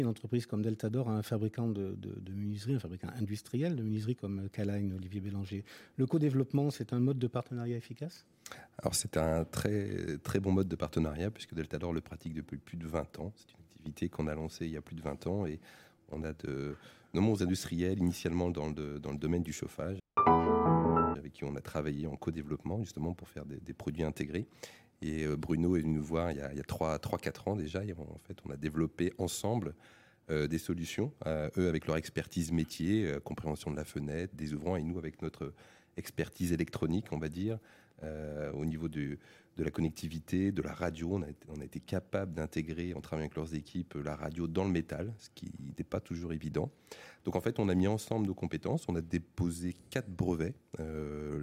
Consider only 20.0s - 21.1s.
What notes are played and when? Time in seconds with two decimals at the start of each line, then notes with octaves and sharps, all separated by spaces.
20.17 D6
20.26 E2 F#5 B5
20.46 A3
20.65 E3
20.84 E2
20.96 E6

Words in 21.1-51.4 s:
avec qui on a travaillé en co-développement justement pour faire des, produits intégrés. Et euh, Bruno est venu nous voir il y a, a 3-4 ans déjà. Et en fait, on a développé ensemble euh, des solutions, euh, eux avec leur expertise métier, compréhension de la fenêtre, des ouvrants, et nous avec notre expertise électronique, on va dire, au niveau du, de la connectivité, de la radio. On a, été capable d'intégrer, en travaillant avec leurs équipes, la radio dans le métal, ce qui n'était pas toujours évident. Donc en fait, on a mis ensemble nos compétences. On a déposé quatre brevets, euh,